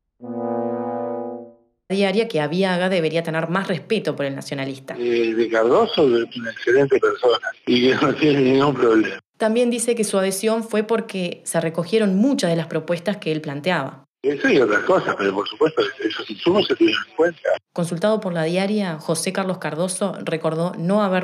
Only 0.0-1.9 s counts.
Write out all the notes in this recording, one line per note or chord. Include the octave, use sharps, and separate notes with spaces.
A#2 B3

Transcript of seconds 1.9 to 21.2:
diaria que Aviaga debería tener más respeto por el nacionalista. Eh, de Cardoso es una excelente persona y que no tiene ningún problema. También dice que su adhesión fue porque se recogieron muchas de las propuestas que él planteaba. Eso y otras cosas, pero por supuesto esos insumos se tienen en cuenta. Consultado por la diaria, José Carlos Cardoso recordó no haber